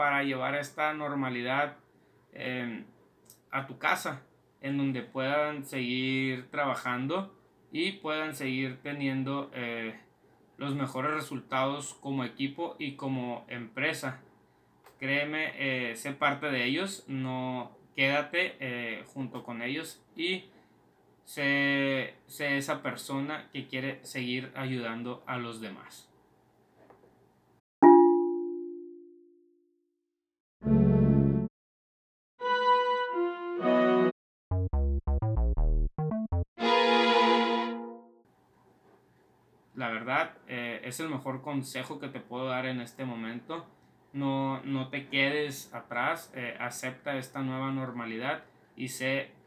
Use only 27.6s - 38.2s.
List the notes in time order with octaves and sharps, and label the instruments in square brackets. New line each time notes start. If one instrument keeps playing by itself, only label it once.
[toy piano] D4 F4
[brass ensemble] C#2 [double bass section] F#3 A3
[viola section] B4 B5
F4
E3 F#3 B3 F#4 D#5
[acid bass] F#2
C#2
C#2
A2
A#1
D#1
D#3
A3
F2
[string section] A#3 F4 G#4 A#4 B4